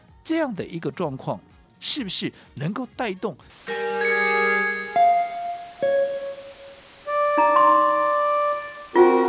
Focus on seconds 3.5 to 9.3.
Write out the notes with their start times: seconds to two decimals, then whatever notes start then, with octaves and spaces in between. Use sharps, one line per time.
3.68 G3 A#4 G#5
4.01 G#4 G#6 C#7
4.96 F5
5.83 C#5
7.07 D5
7.37 D#4 A#5
7.56 C6
8.96 C4 F4 F#4 A#4